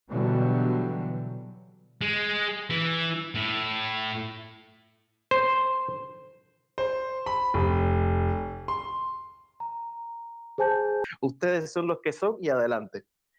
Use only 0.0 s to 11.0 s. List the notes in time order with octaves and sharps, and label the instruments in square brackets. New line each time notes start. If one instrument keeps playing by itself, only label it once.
[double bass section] B2 D3 E3 F#3 G3
[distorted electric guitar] G#3
E3
A2
[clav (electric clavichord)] C5
[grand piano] C5
B5
F1
C6
[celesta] A#5
G#4 C5 G#5 A5 G6